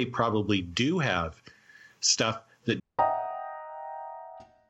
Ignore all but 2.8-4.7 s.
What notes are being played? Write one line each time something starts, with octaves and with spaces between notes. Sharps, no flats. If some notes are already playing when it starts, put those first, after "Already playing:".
D#5 E5 F#5 G5 A#5 D#6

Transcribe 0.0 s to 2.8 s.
probably do have stuff that